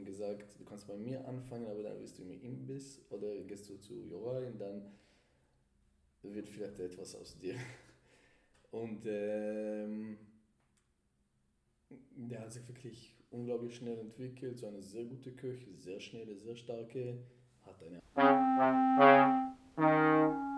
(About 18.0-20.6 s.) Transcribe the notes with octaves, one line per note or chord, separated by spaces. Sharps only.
C#3 C4
C3
C#3
D#3 C#4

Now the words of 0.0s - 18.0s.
gesagt, du kannst bei mir anfangen, aber dann wirst du im Imbiss oder gehst du zu Jorai und dann wird vielleicht etwas aus dir. Und ähm, der hat sich wirklich unglaublich schnell entwickelt, so eine sehr gute Küche, sehr schnelle, sehr starke, hat eine